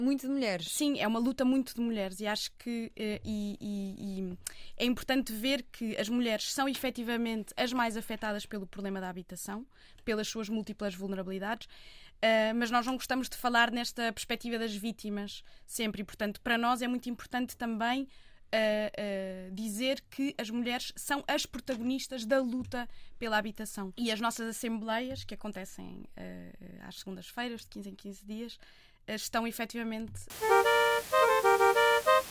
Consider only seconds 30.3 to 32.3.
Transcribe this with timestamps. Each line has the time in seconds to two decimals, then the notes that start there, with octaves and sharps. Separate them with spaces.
30.42 A4
30.49 G4 A#4
30.65 A#4 D5
31.12 C5 D#5
31.22 A#4
31.28 A4 C5
31.44 G4 A#4
31.59 G4 A#4
31.75 A#4 D5
32.06 C5 D#5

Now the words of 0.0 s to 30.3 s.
muito de mulheres. Sim, é uma luta muito de mulheres e acho que eh, e, e, e é importante ver que as mulheres são efetivamente as mais afetadas pelo problema da habitação, pelas suas múltiplas vulnerabilidades Uh, mas nós não gostamos de falar nesta perspectiva das vítimas sempre, e portanto, para nós é muito importante também uh, dizer que as mulheres são as protagonistas da luta pela habitação. E as nossas assembleias, que acontecem às segundas-feiras, de 15 em 15 dias, estão efetivamente